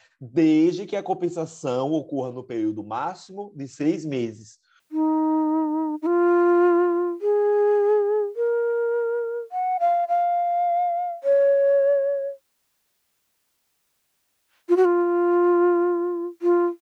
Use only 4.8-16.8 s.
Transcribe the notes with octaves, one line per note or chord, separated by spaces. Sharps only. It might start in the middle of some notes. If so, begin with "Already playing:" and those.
D#4
D#4
F4
G#4
A#4
F#5
F5
F5
C#5
F4
F#4
F4
F4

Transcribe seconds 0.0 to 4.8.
desde que a compensação ocorra no período máximo de seis meses.